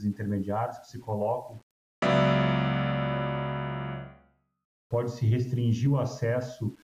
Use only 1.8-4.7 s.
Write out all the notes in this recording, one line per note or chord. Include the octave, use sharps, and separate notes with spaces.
C#2 F#3 B3 D5 E5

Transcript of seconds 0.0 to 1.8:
os intermediários que se colocam,